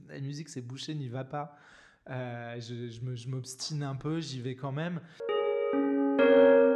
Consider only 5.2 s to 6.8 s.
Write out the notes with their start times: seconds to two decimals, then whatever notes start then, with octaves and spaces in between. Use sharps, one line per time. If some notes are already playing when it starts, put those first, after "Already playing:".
Already playing: A#4 C#5
5.29 G#4
5.73 C#4
6.19 C4 A#4 C#5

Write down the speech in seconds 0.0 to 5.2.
la musique, c'est bouché, n'y va pas. Euh, je, m'obstine un peu, j'y vais quand même.